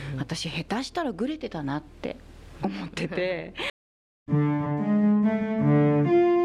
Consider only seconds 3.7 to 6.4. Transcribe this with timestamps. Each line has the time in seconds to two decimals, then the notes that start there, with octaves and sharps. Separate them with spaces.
4.31 D3
4.80 G#3
5.24 A3
5.61 D3
6.09 F4